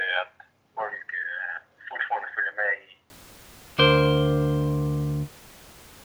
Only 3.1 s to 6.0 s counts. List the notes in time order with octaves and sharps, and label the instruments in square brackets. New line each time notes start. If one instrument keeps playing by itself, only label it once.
[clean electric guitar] D2 D4 A#4 C5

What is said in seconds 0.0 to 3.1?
att folk fortfarande följer med i,